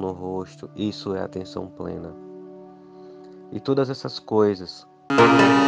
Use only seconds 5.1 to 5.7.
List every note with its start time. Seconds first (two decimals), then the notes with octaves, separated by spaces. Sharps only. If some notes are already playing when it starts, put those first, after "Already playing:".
Already playing: C#3
5.18 A#2 A#3
5.39 G3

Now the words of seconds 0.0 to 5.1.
no rosto, isso é atenção plena. E todas essas coisas,